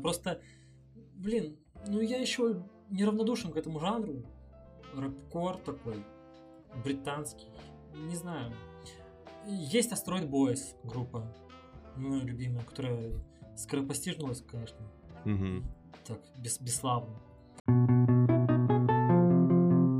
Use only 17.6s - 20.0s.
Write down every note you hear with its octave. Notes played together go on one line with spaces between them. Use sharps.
B2
B2
B2
B2 E4
B2 D#4
B2 G#4
B2 A4
F3
C3
F3
C3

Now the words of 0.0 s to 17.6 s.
Просто, блин, ну я еще неравнодушен к этому жанру. Рэпкор такой, британский. Не знаю. Есть Asteroid Boys группа, ну, любимая, которая скоропостижнулась, конечно, так, бес, бесславно.